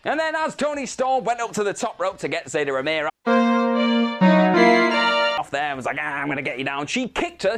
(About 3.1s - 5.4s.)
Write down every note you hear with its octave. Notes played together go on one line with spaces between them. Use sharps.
A#3 C5
D5
F#3 D#4 E4
A#3 E4 F4 C7
D5 A#5 F6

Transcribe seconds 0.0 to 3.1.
And then as Toni Storm went up to the top rope to get Zayda Ramier